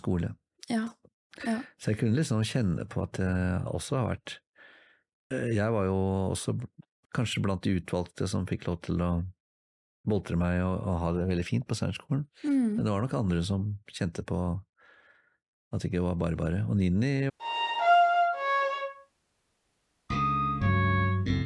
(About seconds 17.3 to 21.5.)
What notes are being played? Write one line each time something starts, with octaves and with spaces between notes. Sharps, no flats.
A#5
F5
C#5
C#2 D3 D#6
G2 F#3 C#5
C#2 F#2 A2 C4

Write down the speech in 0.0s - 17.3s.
skole. Ja. ja. Så jeg kunne liksom kjenne på at det også har vært eh, Jeg var jo også kanskje blant de utvalgte som fikk lov til å boltre meg og, og ha det veldig fint på Steinerskolen. Mm. Men det var nok andre som kjente på at det ikke var bare bare. Og Ninni